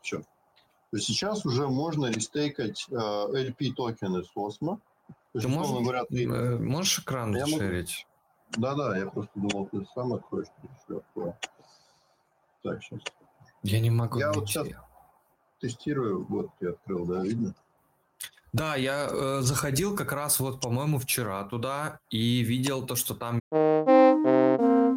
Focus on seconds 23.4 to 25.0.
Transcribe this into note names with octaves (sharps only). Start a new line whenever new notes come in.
D#3
C4 D#4
C3
A#3 C4